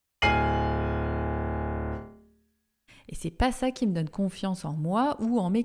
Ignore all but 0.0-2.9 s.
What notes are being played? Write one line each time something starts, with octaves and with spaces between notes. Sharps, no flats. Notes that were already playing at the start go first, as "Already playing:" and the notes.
D1 G#5 F6 C7 D#7 F#7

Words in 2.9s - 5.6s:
et c'est pas ça qui me donne confiance en moi ou en mes